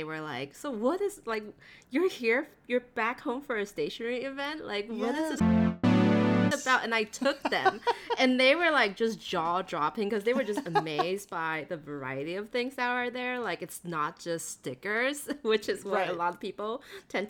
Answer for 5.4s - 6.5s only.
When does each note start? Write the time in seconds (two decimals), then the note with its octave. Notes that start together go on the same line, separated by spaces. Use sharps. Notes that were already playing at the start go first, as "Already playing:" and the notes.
Already playing: F2 F3 A3
5.83 A2 F#3 B3 D4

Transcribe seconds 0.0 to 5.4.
were like so what is like you're here you're back home for a stationery event? Like what is